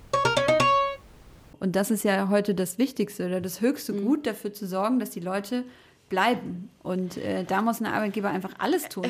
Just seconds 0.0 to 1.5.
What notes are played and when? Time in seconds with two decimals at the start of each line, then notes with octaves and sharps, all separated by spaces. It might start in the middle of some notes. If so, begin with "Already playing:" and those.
0.13 C#5
0.25 A#4
0.37 C#4
0.48 D#4
0.60 C#5